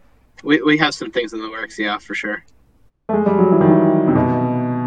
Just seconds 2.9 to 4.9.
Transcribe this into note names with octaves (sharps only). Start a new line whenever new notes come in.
A3
G#3
G3
F#3
E3
D#3
E3
C3
B2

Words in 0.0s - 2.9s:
we we have some things in the works. Yeah, for sure.